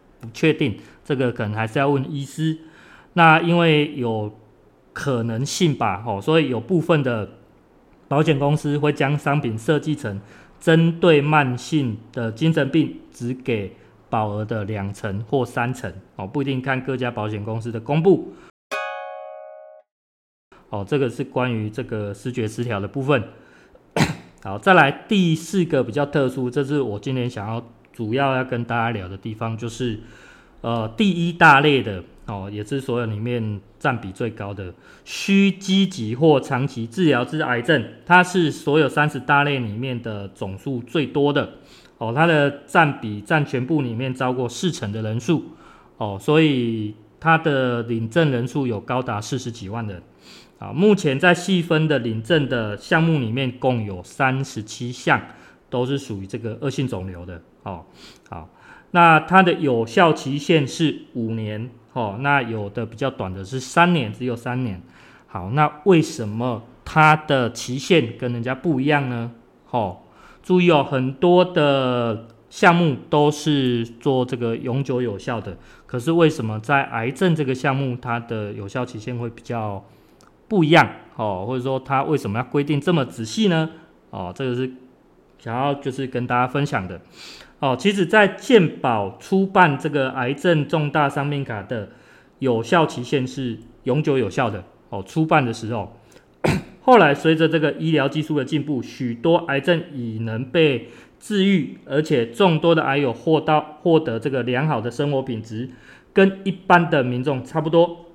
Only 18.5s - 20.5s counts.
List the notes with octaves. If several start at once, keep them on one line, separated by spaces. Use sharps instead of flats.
C#5 D#5 F#5 G#5